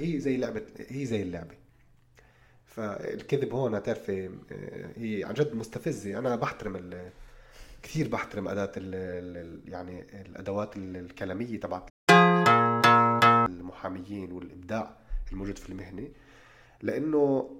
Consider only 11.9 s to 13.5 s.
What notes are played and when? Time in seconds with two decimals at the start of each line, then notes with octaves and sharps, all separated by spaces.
12.09 F3 G#4
12.46 A#2
12.84 A#2
13.22 A#2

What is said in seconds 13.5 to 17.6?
المحاميين والإبداع الموجود في المهنة لأنه